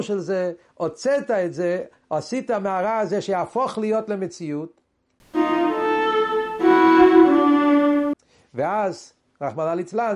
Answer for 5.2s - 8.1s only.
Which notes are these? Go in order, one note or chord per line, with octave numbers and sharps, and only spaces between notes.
D#4 F4
A4
E4 F#4
D4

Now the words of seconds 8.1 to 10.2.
ואז, רחמנא ליצלן,